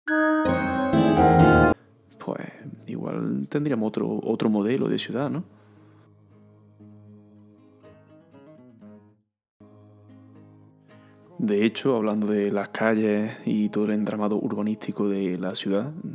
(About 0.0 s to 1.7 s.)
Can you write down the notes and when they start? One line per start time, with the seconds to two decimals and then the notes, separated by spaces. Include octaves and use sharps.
0.08 D#4 F#6 G#6
0.45 C4 C5 C#5 D#5
0.93 D#3 A3 E4 G#4 D5
1.17 E2 A#4 C5 F#5 G5
1.39 D#2 A#2 A#3 C#4 D#4 F4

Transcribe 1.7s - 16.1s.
pues igual tendríamos otro, otro modelo de ciudad, ¿no? De hecho, hablando de las calles y todo el entramado urbanístico de la ciudad,